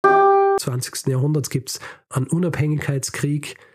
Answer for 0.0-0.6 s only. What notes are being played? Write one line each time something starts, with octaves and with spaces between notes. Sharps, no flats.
G4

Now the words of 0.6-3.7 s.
20. Jahrhunderts gibt es einen Unabhängigkeitskrieg